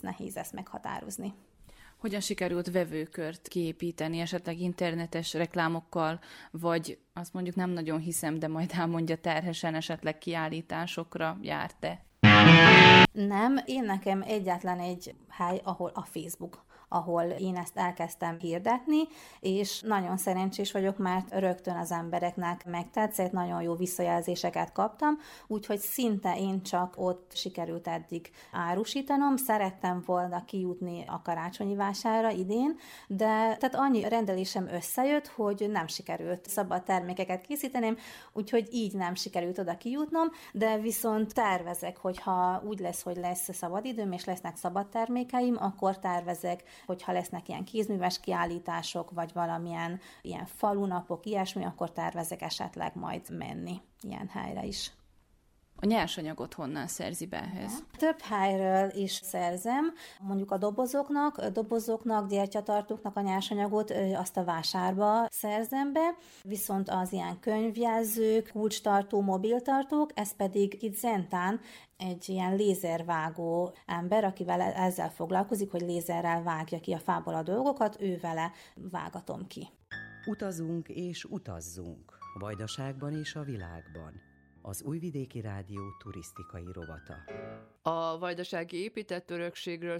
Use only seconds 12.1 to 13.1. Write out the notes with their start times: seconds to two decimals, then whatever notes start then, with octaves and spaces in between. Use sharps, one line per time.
12.24 G#2
12.46 E3
12.66 F#3 A4